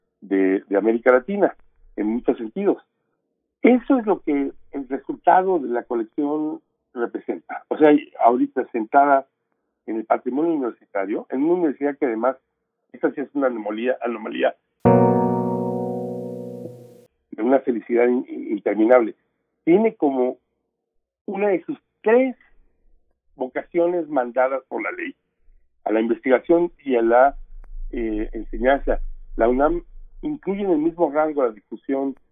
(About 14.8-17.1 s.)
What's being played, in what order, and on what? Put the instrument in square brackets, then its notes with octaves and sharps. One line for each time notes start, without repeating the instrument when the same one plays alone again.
[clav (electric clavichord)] B2 F#3 A#3